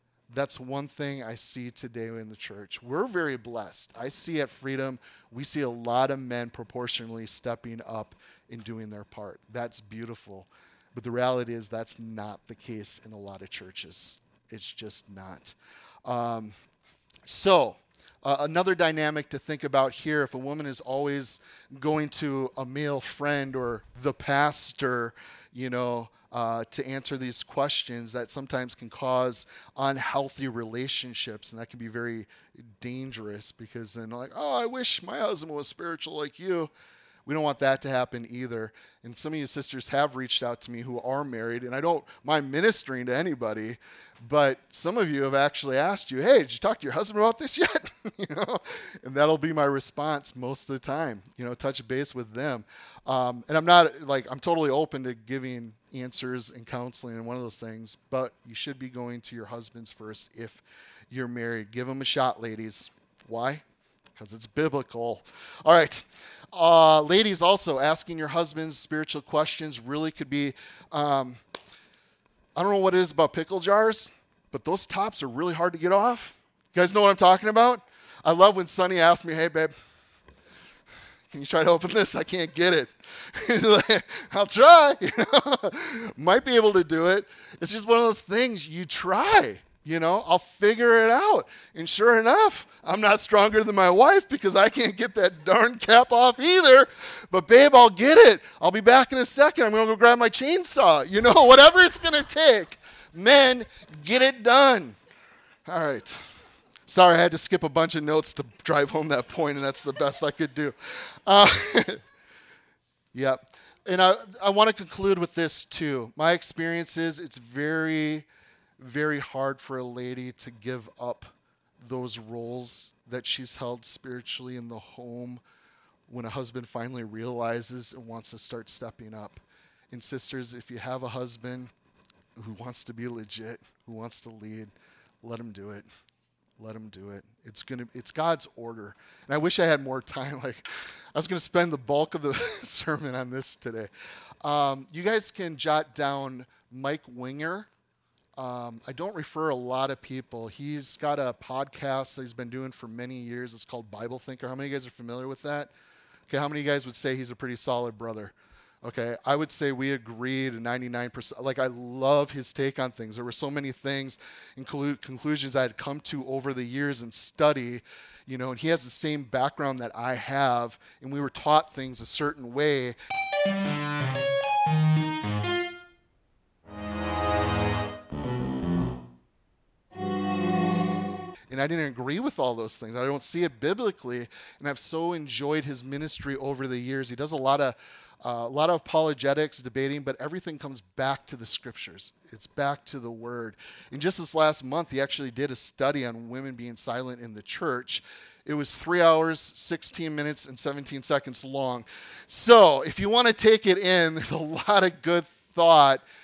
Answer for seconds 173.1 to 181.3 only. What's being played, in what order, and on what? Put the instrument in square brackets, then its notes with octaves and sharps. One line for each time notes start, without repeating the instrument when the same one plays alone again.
[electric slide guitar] G5
D5
G3
D3
C3
C#5
G#5
D#3
D#4
G#2
F4
[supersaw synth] E2 G#2 G#3 D#5
[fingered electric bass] D2
B2
C2
F2
B1
[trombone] G2 [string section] F3 F#4